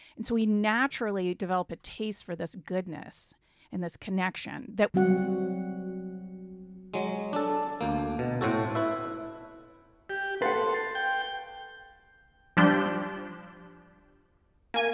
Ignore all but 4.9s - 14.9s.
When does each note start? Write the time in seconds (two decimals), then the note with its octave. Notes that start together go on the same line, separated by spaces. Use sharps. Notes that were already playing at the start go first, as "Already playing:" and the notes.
4.94 F#3 G3 C4 F#4 F#5
6.94 F#3 G#3
7.33 D4 A4
7.81 D2 A#3
8.19 B2
8.41 A2 C4 F#4 A4
8.75 E4 B4 E5
10.10 G4
10.42 A4 B4 F5 F#5 C6
10.95 G5
12.57 F3 G3 D4 G6
14.74 A#3 G#5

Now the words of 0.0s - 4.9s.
And so we naturally develop a taste for this goodness and this connection that